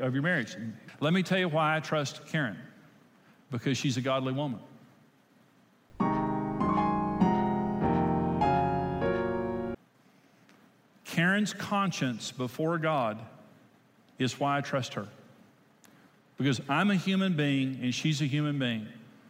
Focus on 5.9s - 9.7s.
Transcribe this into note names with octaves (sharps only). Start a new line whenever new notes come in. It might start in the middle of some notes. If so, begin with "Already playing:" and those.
C3 D#3 G#3 A#5 C#6
F#2 D#3 G#3 C6
C#6
G#5 C6
C3 F3 G#3 F#5 A#5
F2 C3 D#3 A#3
F2 C#3 F#3 F5 G#5
A#2 F#3 A#3 A#4 C#5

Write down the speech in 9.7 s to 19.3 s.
Karen's conscience before God is why I trust her. Because I'm a human being and she's a human being.